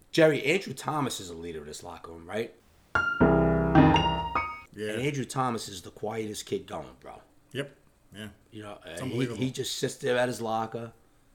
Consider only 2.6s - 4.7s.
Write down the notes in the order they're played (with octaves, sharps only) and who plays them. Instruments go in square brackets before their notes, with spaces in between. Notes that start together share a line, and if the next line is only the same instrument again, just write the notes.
[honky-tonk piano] F6
[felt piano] C2 E3 G#4
[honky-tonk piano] F2 D#3
A#5 F7
[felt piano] D#6 C#7